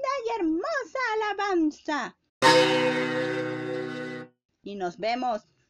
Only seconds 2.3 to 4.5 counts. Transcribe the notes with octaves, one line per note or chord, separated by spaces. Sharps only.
B2 D#3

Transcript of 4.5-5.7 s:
Y nos vemos